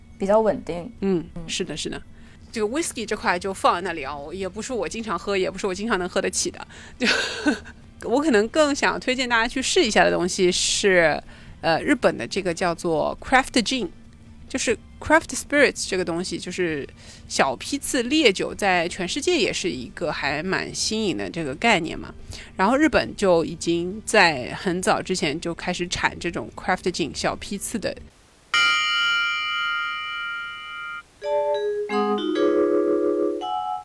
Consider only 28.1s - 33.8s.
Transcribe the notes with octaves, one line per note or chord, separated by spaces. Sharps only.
D#6 F6 A#6 C7 D7 F#7
G#4 D5 A5
G#4
G#3 C4 G#4 F#5 C6 D#6
D#4 F4 F#4
D#4 F4 G#4 B4 C#5 D6
F#5 G#5 E6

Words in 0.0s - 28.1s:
比较稳定。嗯，是的，是的。这个 whisky 这块就放在那里啊，也不是我经常喝，也不是我经常能喝得起的。就我可能更想推荐大家去试一下的东西是，呃，日本的这个叫做 craft gin。就是 craft spirits 这个东西，就是 小批次烈酒，在全世界也是一个还蛮新颖的这个概念嘛。然后日本就已经在很早之前就开始产这种 craft gin 小批次的